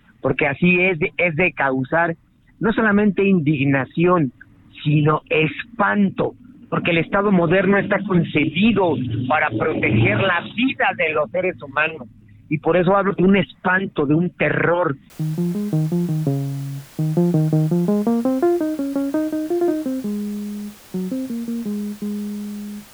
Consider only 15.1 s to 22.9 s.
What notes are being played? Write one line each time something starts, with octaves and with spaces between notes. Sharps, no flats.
D#3
F3
G#3
D#3
F3
D#3
C#3
D#3
F3
D#3
D#3
F3
G#3
A#3
C4
F4
D#4
C#4
C#4
D#4
D#4
F4
F4
D#4
C4
G#3
F#3
C4
A#3
A#3
G#3
G#3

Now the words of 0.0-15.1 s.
porque así es de, es de causar no solamente indignación, sino espanto porque el Estado moderno está concebido para proteger la vida de los seres humanos. Y por eso hablo de un espanto, de un terror.